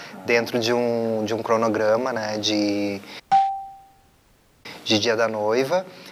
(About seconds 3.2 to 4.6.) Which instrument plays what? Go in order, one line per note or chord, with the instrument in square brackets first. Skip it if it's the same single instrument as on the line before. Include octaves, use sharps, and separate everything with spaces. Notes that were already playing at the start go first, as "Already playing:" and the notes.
[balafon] G5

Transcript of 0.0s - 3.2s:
dentro de um, de um cronograma, né? De,